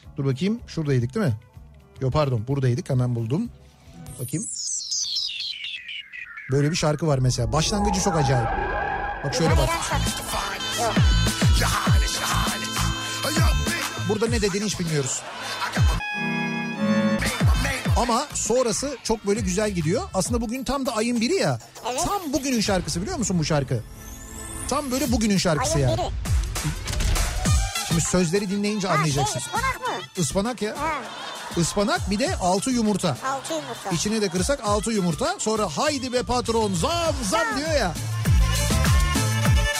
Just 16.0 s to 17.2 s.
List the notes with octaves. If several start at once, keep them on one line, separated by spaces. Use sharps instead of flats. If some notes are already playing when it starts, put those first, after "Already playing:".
Already playing: G#5
E3 G3 A#3
A2 E3 G#3 C#4 A5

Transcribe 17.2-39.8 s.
Ama sonrası çok böyle güzel gidiyor. Aslında bugün tam da ayın biri ya. Evet. Tam bugünün şarkısı biliyor musun bu şarkı? Tam böyle bugünün şarkısı Ayın yani. biri. Şimdi sözleri dinleyince Ha şey anlayacaksın. ıspanak mı? Ispanak ya. Ha Ispanak bir de altı yumurta. altı yumurta. İçine de kırsak altı yumurta. Sonra haydi be patron zam zam diyor ya.